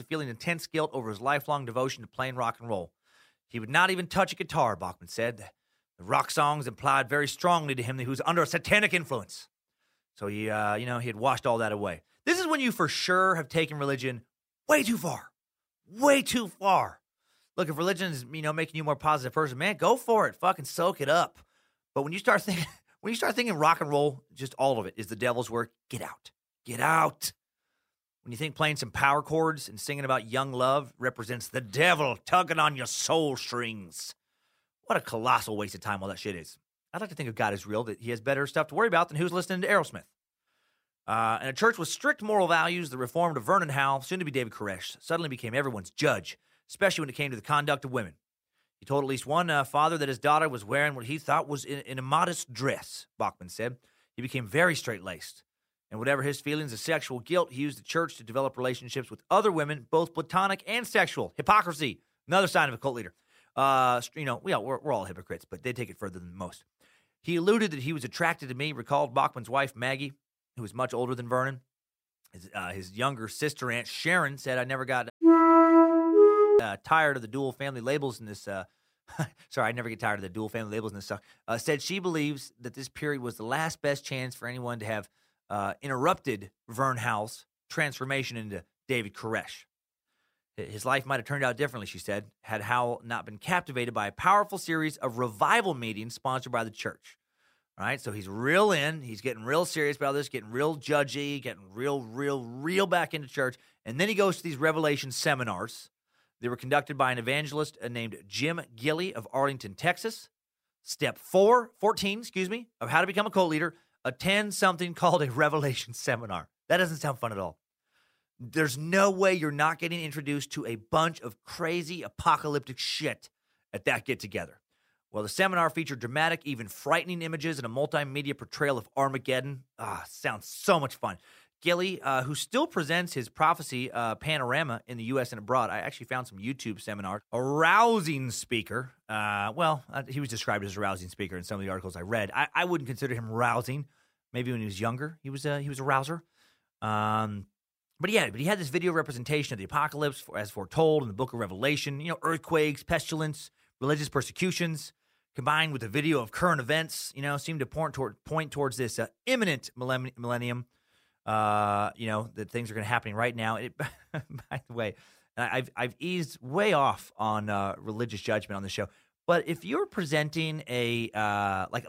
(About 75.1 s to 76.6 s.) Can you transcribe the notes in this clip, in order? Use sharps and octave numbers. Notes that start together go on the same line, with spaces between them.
E4
G#4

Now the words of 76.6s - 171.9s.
uh, tired of the dual family labels in this. Uh, sorry, I never get tired of the dual family labels and stuff. Uh, said she believes that this period was the last best chance for anyone to have uh, interrupted Vern Howell's transformation into David Koresh. His life might have turned out differently, she said, had Howell not been captivated by a powerful series of revival meetings sponsored by the church. All right, so he's real in. He's getting real serious about this, getting real judgy, getting real, real, real back into church. And then he goes to these revelation seminars. They were conducted by an evangelist uh, named Jim Gilley of Arlington, Texas. Step four, 14, excuse me, of how to become a cult leader attend something called a revelation seminar. That doesn't sound fun at all. There's no way you're not getting introduced to a bunch of crazy apocalyptic shit at that get together. Well, the seminar featured dramatic, even frightening images and a multimedia portrayal of Armageddon. Ah, sounds so much fun. Gilley, uh, who still presents his prophecy uh, panorama in the U.S. and abroad. I actually found some YouTube seminars. A rousing speaker. Uh, well, uh, he was described as a rousing speaker in some of the articles I read. I, I wouldn't consider him rousing. Maybe when he was younger, he was a, he was a rouser. Um, but yeah, but he had this video representation of the apocalypse for, as foretold in the book of Revelation. You know, earthquakes, pestilence, religious persecutions, combined with a video of current events. You know, seemed to point toward point towards this uh, imminent millennium uh, you know, that things are going to happening right now. It, by the way, I've I've eased way off on uh, religious judgment on the show. But if you're presenting a uh, like